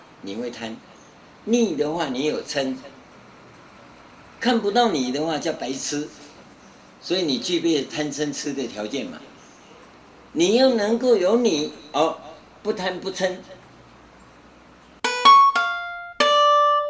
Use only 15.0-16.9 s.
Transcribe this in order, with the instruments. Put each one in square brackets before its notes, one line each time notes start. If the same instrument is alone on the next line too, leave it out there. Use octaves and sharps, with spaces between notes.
[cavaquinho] B4
C#6
F5
D5